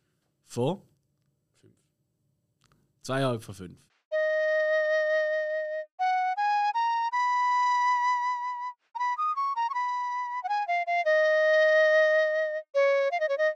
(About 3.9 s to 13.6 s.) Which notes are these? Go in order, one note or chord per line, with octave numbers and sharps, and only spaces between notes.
D#5
F#5
G#5
A#5
B5
A#5
B5
D#6
C#6
A#5
C#6
B5
F#5
G#5
F5
F5
D#5
C#5
F5
D#5
C#5
D#5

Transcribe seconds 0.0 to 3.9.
Von? Zweieinhalb von fünf.